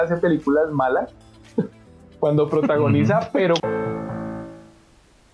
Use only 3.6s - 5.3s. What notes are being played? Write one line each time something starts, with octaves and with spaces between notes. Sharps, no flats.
A1 A4 C5
A1
A1